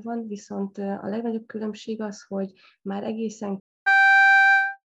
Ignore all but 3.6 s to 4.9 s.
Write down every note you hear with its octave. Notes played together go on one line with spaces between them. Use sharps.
G5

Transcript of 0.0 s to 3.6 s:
van, viszont a legnagyobb különbség az, hogy már egészen